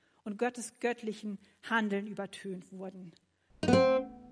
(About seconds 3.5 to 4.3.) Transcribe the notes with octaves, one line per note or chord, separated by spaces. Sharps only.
D#4
B3
C4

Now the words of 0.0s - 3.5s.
und Gottes göttlichen Handeln übertönt wurden.